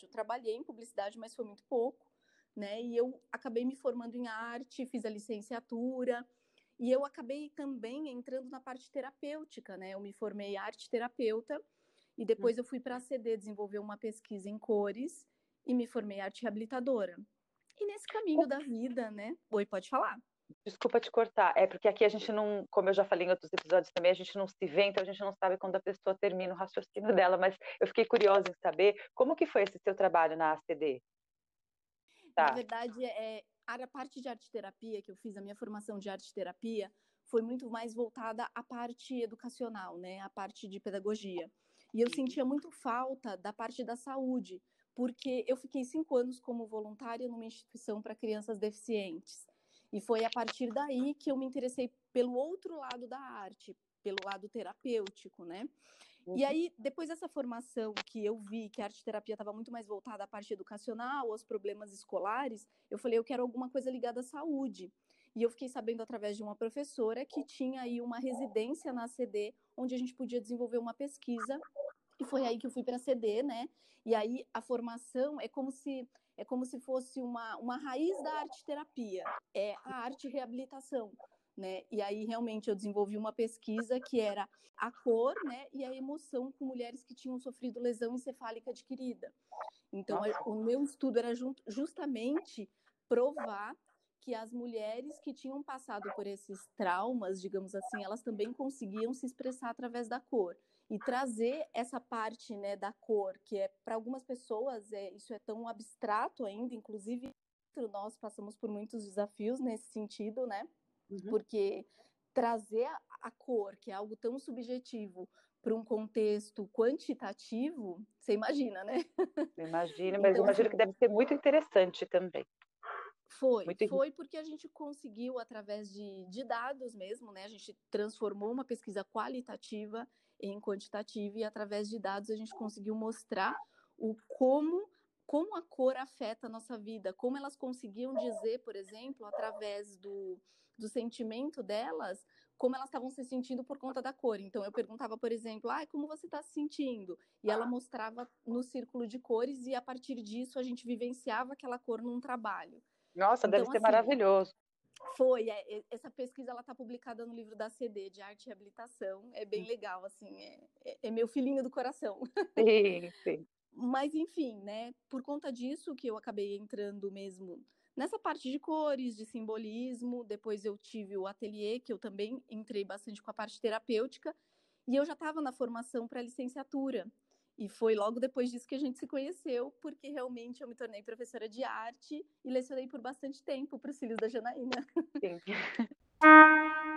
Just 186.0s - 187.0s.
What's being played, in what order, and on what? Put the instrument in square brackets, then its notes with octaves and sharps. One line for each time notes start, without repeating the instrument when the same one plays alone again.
[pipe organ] D#4